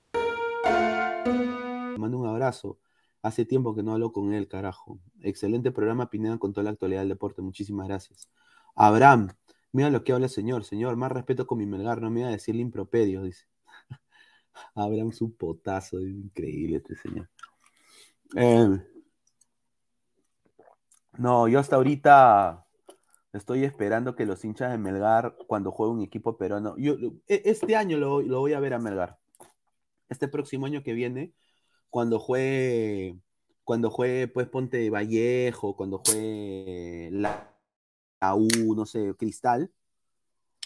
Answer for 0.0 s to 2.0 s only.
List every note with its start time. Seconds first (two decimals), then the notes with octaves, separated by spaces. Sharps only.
0.14 A#4
0.64 A3 F4 F#5
1.25 B3